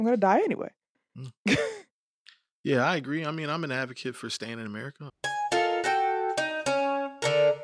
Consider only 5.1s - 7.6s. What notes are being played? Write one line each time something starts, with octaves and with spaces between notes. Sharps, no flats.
G#5
F4 A4 A#4 D#5
F#4 A4 G5
D#4
C#4 C#5
D3 A4 A#4